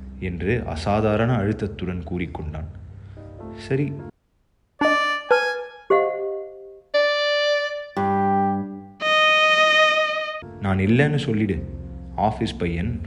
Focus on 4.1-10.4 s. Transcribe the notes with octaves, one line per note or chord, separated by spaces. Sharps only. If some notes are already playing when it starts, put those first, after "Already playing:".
D4 D5 D#5
B4 G#5 A5 F6
G4 C5 D#5 F5 F#5
D5
G2 G4
D#5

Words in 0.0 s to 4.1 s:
என்று அசாதாரண அழுத்தத்துடன் கூறிக்கொண்டான். சரி